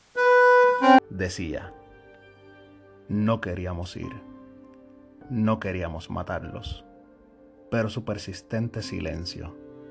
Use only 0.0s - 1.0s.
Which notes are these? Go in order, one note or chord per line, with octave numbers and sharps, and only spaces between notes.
B4
C4 C#4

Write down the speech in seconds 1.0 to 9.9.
decía, no queríamos ir, no queríamos matarlos, pero su persistente silencio